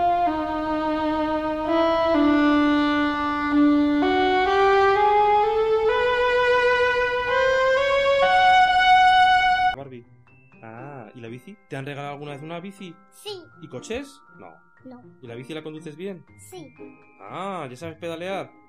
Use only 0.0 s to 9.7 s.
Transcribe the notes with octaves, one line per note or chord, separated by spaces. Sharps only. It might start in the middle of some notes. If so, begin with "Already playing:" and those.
Already playing: F4
D#4
E4
D4
D4
F#4
G4
G#4
A4
B4
C5
C#5
F#5
F#5